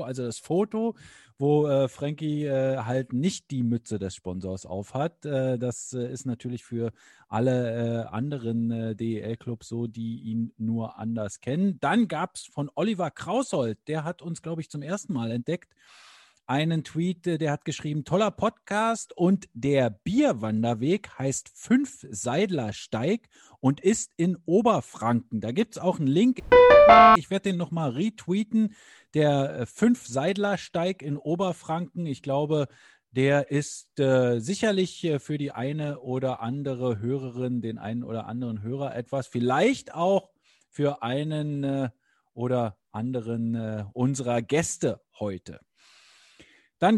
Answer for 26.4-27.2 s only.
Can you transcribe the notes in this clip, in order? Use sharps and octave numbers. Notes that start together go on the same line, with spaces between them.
B4
D5
A3 F5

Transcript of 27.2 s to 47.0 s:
ich werde den nochmal retweeten. Der äh, Fünf Seidler Steig in Oberfranken, ich glaube, der ist äh, sicherlich äh, für die eine oder andere Hörerin, den einen oder anderen Hörer etwas, vielleicht auch für einen äh, oder anderen äh, unserer Gäste heute. Dann